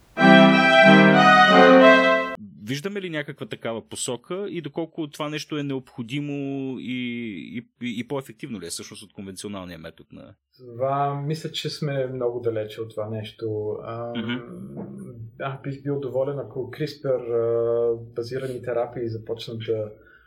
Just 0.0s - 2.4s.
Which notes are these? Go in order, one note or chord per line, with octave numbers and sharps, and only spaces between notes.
E3 G3 C4 E5 G5
E5 G5
D#3 G3 C4
D#5 F#5
F#3 A3 C4
C5 E5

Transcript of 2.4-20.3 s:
виждаме ли някаква такава посока и доколко това нещо е необходимо и, и, и по-ефективно ли е всъщност от конвенционалния метод на... Това, мисля, че сме много далече от това нещо. А, mm-hmm а, бих бил доволен, ако CRISPR базирани терапии започнат да